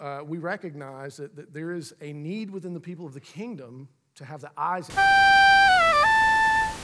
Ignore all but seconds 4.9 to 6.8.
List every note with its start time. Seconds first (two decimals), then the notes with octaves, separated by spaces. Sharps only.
4.98 G5
5.69 F#5
5.80 E5
5.92 D5
6.04 A5